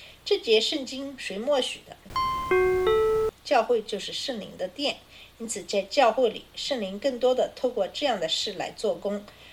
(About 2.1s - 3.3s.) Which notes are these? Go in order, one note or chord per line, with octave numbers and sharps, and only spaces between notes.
C6
F#4
A4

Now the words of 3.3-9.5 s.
教会就是圣灵的殿，因此在教会里，圣灵更多的透过这样的事来做工。